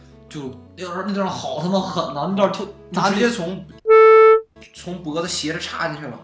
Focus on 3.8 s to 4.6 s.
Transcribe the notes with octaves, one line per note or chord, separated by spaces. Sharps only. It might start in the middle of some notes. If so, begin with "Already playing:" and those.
A4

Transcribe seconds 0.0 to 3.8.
就那段那段好他妈狠呐、那段就就拿直接从